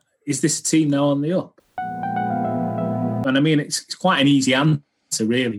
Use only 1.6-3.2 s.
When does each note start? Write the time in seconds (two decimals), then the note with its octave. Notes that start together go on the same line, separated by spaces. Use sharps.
1.78 A#2 F3 G#3 B3 F#5
2.03 G5
2.16 F#5
2.30 F5
2.45 E5
2.78 E5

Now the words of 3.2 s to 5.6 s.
And I mean, it's, it's quite an easy answer, really.